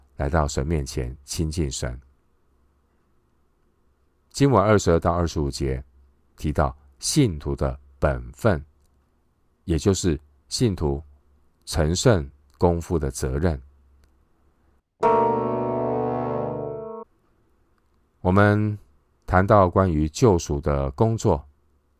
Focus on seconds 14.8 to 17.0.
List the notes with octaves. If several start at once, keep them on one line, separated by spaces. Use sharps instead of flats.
D2 B2 A3 A#3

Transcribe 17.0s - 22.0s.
我们谈到关于救赎的工作，